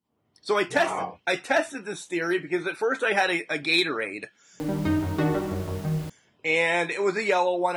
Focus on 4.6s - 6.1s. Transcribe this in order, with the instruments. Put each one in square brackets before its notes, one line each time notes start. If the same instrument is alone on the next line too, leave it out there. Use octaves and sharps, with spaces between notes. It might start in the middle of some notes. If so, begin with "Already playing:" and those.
Already playing: [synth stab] D#3 D4
G3
F#2 D#4
F#2
D#3 D4 F#4
G3
F#2
F#2
D#3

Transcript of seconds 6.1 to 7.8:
and it was a yellow one.